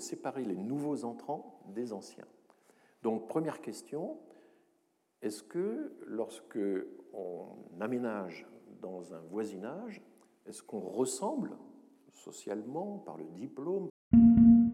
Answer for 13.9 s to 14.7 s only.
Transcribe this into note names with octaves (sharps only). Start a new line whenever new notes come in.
A#3
A#3